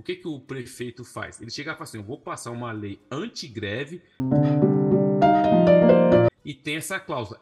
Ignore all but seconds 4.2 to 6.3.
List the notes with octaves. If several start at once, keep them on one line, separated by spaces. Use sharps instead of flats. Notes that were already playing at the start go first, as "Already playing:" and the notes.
Already playing: C3
D3
G3
G3
D#4 F5
D#5
F3
D5
A#3
C5
A#2 D5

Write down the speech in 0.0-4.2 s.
que, que o prefeito faz? Ele chega e fala assim, eu vou passar uma lei anti-greve